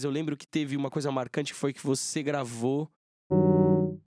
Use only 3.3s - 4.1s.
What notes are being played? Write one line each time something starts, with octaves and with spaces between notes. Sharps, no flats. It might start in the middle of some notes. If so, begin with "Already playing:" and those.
Already playing: G2 D#3 F#3